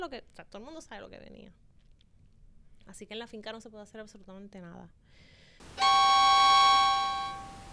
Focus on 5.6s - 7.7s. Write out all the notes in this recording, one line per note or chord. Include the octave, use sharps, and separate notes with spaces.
G5 C#6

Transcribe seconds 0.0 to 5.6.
lo que, todo el mundo sabe lo que venía. Así que en la finca no se puede hacer absolutamente nada.